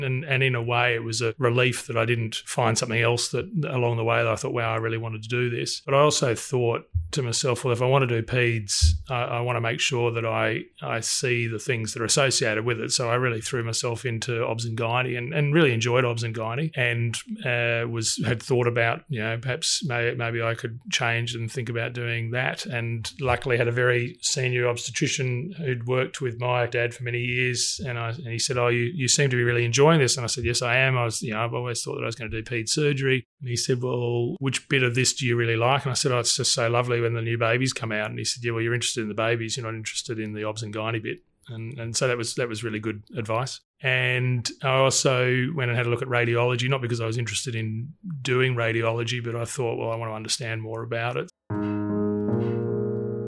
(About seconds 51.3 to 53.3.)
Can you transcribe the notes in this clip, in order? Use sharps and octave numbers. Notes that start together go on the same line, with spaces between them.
G#2
G#3
A#2
G#3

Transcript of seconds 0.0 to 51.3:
And, and in a way, it was a relief that I didn't find something else that along the way that I thought, wow, I really wanted to do this. But I also thought to myself, well, if I want to do PEDS, I, I want to make sure that I, I see the things that are associated with it. So I really threw myself into obs and gynae and, and really enjoyed obs and gynae and uh, was had thought about, you know, perhaps maybe, maybe I could change and think about doing that. And luckily had a very senior obstetrician who'd worked with my dad for many years. And, I, and he said, said, "Oh, you, you seem to be really enjoying this," and I said, "Yes, I am." I was, you know, I've always thought that I was going to do ped surgery, and he said, "Well, which bit of this do you really like?" And I said, "Oh, it's just so lovely when the new babies come out." And he said, "Yeah, well, you're interested in the babies, you're not interested in the obs and gynae bit." And, and so that was that was really good advice. And I also went and had a look at radiology, not because I was interested in doing radiology, but I thought, well, I want to understand more about it.